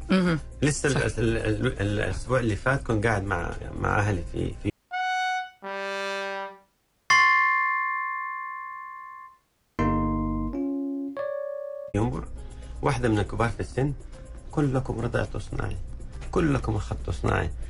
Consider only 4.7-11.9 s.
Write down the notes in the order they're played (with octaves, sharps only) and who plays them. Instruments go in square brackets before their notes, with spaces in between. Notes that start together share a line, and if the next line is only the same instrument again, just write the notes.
[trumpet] F#5
G3
[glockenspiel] C6 C#6 A6 C7
[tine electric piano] G1 A#3 D#4 C6
C#4 F4
C#5 D5